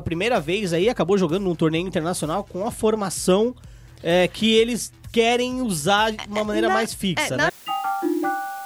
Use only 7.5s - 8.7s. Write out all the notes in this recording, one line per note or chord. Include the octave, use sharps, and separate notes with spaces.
G5 G#5 D#6 B6 F7
G5 A5 D6 F6
D4 D#4 F4
D5 G5 D6 F#6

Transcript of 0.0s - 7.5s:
primeira vez aí, acabou jogando num torneio internacional com a formação é, que eles querem usar de uma maneira na, mais fixa, é, né? Na